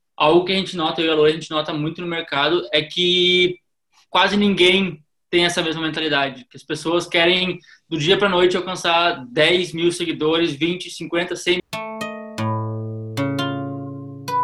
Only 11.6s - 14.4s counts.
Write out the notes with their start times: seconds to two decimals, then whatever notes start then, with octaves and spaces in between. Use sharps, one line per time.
11.73 A3
12.01 D#5
12.38 A2
13.17 C#3
13.39 F4
14.28 B4